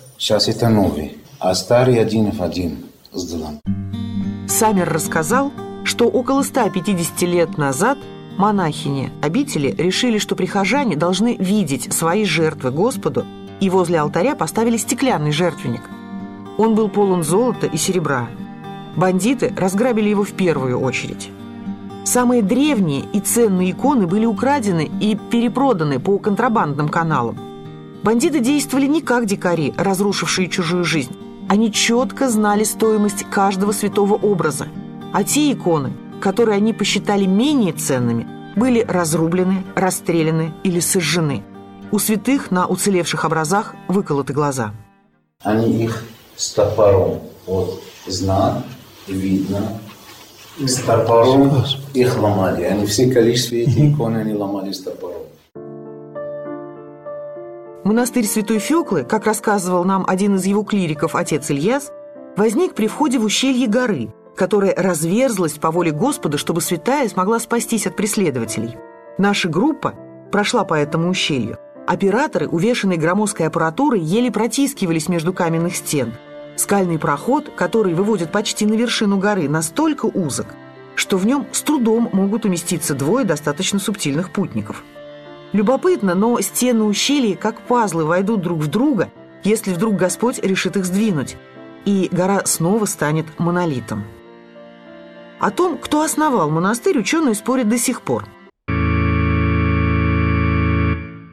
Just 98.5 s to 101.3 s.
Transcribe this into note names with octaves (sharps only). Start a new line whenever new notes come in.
E2 A2 C#4 D6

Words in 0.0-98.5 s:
сейчас это новый, а старый один в один сделан. Самер рассказал, что около 150 лет назад монахини обители решили, что прихожане должны видеть свои жертвы Господу и возле алтаря поставили стеклянный жертвенник. Он был полон золота и серебра. Бандиты разграбили его в первую очередь. Самые древние и ценные иконы были украдены и перепроданы по контрабандным каналам. Бандиты действовали не как дикари, разрушившие чужую жизнь. Они четко знали стоимость каждого святого образа. А те иконы, которые они посчитали менее ценными, были разрублены, расстреляны или сожжены– у святых на уцелевших образах выколоты глаза. Они их с топором, вот знак, видно, с топором их ломали. Они все количество этих икон они ломали с топором. Монастырь Святой Феклы, как рассказывал нам один из его клириков, отец Ильяс, возник при входе в ущелье горы, которая разверзлась по воле Господа, чтобы святая смогла спастись от преследователей. Наша группа прошла по этому ущелью. Операторы, увешанные громоздкой аппаратурой, еле протискивались между каменных стен. Скальный проход, который выводит почти на вершину горы, настолько узок, что в нем с трудом могут уместиться двое достаточно субтильных путников. Любопытно, но стены ущелья, как пазлы, войдут друг в друга, если вдруг Господь решит их сдвинуть, и гора снова станет монолитом. О том, кто основал монастырь, ученые спорят до сих пор–